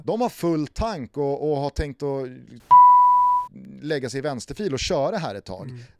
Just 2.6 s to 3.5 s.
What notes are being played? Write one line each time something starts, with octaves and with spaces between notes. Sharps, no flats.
B5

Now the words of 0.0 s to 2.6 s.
De har full tank och, och, har tänkt att